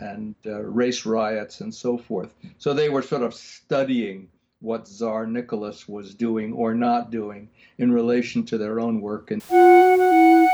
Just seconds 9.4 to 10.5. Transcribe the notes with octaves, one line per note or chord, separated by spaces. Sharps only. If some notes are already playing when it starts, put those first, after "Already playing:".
F4 F#5
F#4
F#5
E4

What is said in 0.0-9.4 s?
and uh, race riots and so forth. So they were sort of studying what Tsar Nicholas was doing or not doing in relation to their own work in